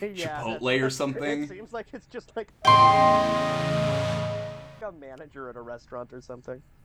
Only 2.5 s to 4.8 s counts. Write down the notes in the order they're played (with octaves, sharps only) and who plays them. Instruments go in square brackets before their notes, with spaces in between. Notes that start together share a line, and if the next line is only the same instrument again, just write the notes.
[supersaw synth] E2 A2 C#3 [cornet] D#5 [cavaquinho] G5 C6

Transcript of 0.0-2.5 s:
Yeah, Chipotle that's- or It something? seems like it's just like